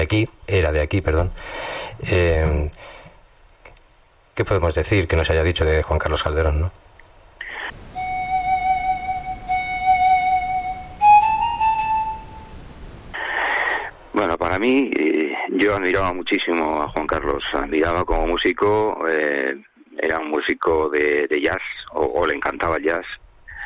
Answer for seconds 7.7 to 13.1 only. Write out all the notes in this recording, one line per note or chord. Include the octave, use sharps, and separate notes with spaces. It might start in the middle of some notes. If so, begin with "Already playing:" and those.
F#5
F#5
G#5
A5
A#5
A5
A5